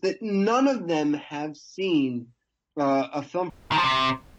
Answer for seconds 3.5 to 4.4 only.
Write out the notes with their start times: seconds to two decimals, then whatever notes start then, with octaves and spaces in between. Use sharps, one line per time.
3.72 D#3
3.78 F3
3.84 C3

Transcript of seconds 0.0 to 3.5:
that none of them have seen uh, a film